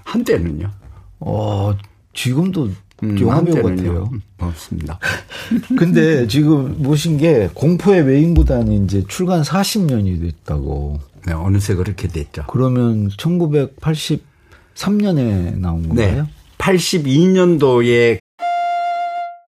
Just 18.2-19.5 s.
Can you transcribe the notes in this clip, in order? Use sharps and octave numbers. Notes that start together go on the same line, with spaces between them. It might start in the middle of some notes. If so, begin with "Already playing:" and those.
F5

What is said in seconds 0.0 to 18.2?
한때는요. 어, 지금도 음, 영화배우 같아요. 고맙습니다. 근데 지금 모신 게 공포의 외인구단이 이제 출간 40년이 됐다고. 네, 어느새 그렇게 됐죠. 그러면 1983년에 나온 건가요? 네. 82년도에